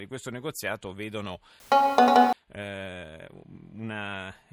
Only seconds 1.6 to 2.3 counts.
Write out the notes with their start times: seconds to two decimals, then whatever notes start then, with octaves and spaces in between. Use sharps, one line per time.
1.72 C#4
1.98 B3
2.08 C#4
2.16 B3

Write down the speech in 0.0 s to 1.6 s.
di questo negoziato, vedono